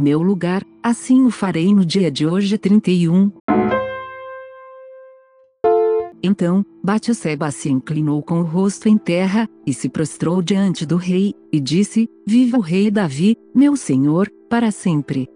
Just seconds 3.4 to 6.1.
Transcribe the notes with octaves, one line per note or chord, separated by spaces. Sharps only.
D2 G#2 B2
C5
F4 A4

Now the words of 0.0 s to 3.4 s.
meu lugar, assim o farei no dia de hoje 31.